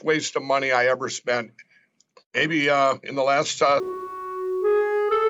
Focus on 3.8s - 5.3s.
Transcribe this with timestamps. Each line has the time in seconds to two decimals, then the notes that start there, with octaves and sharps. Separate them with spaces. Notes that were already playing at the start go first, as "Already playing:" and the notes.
Already playing: F#4
4.62 G#4
5.10 A4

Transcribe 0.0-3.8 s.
waste of money I ever spent, maybe uh, in the last uh,